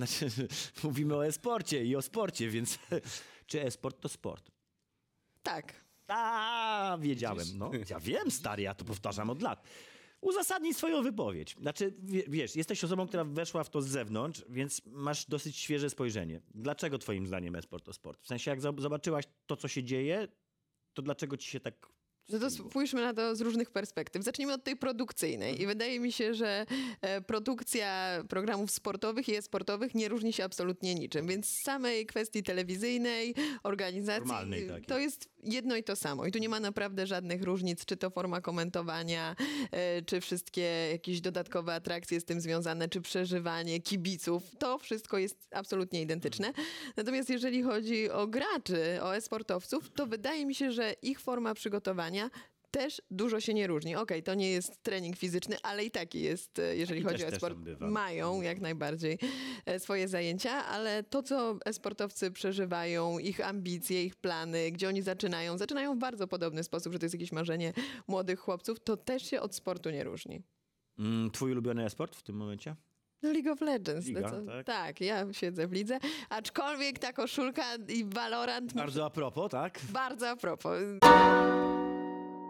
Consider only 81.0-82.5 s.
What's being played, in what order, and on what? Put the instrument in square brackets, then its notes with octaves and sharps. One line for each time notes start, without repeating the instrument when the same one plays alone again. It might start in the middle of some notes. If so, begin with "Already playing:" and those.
[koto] F#3 B3 D4 F#4 [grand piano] A#5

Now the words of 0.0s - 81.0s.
Znaczy, mówimy o e-sporcie i o sporcie, więc czy e-sport to sport? Tak. A, wiedziałem. No, ja wiem, stary, ja to powtarzam od lat. Uzasadnij swoją wypowiedź. Znaczy, wie- wiesz, jesteś osobą, która weszła w to z zewnątrz, więc masz dosyć świeże spojrzenie. Dlaczego twoim zdaniem e-sport to sport? W sensie, jak zob- zobaczyłaś to, co się dzieje, to dlaczego ci się tak... No to spójrzmy na to z różnych perspektyw. Zacznijmy od tej produkcyjnej. I wydaje mi się, że e, produkcja programów sportowych i e-sportowych nie różni się absolutnie niczym. Więc z samej kwestii telewizyjnej, organizacji, takiej. to jest jedno i to samo. I tu nie ma naprawdę żadnych różnic, czy to forma komentowania, e, czy wszystkie jakieś dodatkowe atrakcje z tym związane, czy przeżywanie kibiców. To wszystko jest absolutnie identyczne. Natomiast jeżeli chodzi o graczy, o e-sportowców, to wydaje mi się, że ich forma przygotowania też dużo się nie różni. Okej, to nie jest trening fizyczny, ale i taki jest, e, jeżeli Taki chodzi też- o e-sport. Mają jak najbardziej e, swoje zajęcia, ale to, co e-sportowcy przeżywają, ich ambicje, ich plany, gdzie oni zaczynają, zaczynają w bardzo podobny sposób, że to jest jakieś marzenie młodych chłopców, to też się od sportu nie różni. Mm, twój ulubiony e-sport w tym momencie? No League of Legends. Liga, zdecydowanie. tak? tak, ja siedzę w lidze, aczkolwiek ta koszulka i Valorant Bardzo a propos, tak? Bardzo a propos.